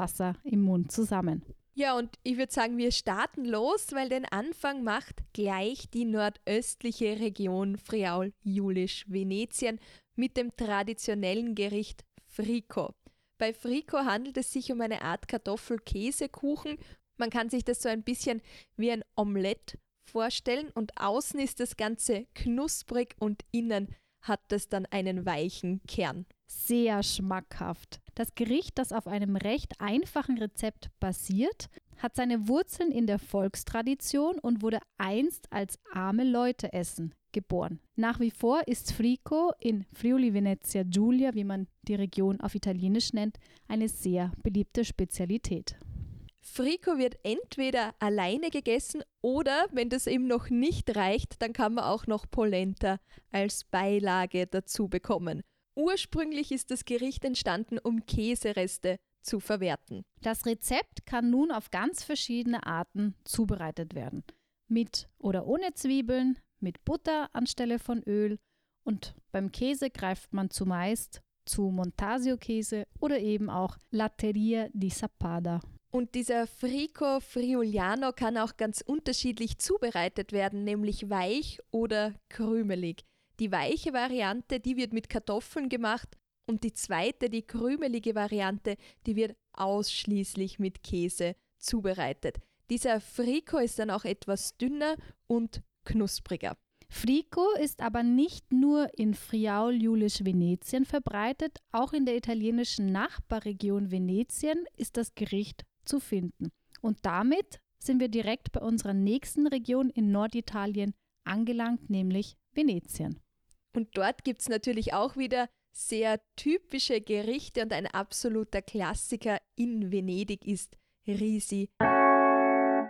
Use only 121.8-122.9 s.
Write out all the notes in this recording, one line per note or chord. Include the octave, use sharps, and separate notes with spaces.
A3 C#4 F#4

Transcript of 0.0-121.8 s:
Wasser im Mund zusammen. Ja, und ich würde sagen, wir starten los, weil den Anfang macht gleich die nordöstliche Region Friaul-Julisch-Venetien mit dem traditionellen Gericht Frico. Bei Frico handelt es sich um eine Art Kartoffel-Käsekuchen. Man kann sich das so ein bisschen wie ein Omelett vorstellen und außen ist das Ganze knusprig und innen hat es dann einen weichen Kern. Sehr schmackhaft. Das Gericht, das auf einem recht einfachen Rezept basiert, hat seine Wurzeln in der Volkstradition und wurde einst als arme Leute essen geboren. Nach wie vor ist Frico in Friuli Venezia Giulia, wie man die Region auf Italienisch nennt, eine sehr beliebte Spezialität. Frico wird entweder alleine gegessen oder, wenn das eben noch nicht reicht, dann kann man auch noch Polenta als Beilage dazu bekommen. Ursprünglich ist das Gericht entstanden, um Käsereste zu verwerten. Das Rezept kann nun auf ganz verschiedene Arten zubereitet werden. Mit oder ohne Zwiebeln, mit Butter anstelle von Öl und beim Käse greift man zumeist zu Montasio-Käse oder eben auch Latteria di Sappada. Und dieser Frico Friuliano kann auch ganz unterschiedlich zubereitet werden, nämlich weich oder krümelig. Die weiche Variante, die wird mit Kartoffeln gemacht und die zweite, die krümelige Variante, die wird ausschließlich mit Käse zubereitet. Dieser Frico ist dann auch etwas dünner und knuspriger. Frico ist aber nicht nur in Friaul-Julisch-Venetien verbreitet, auch in der italienischen Nachbarregion Venetien ist das Gericht zu finden. Und damit sind wir direkt bei unserer nächsten Region in Norditalien angelangt, nämlich Venetien. Und dort gibt es natürlich auch wieder sehr typische Gerichte und ein absoluter Klassiker in Venedig ist Risi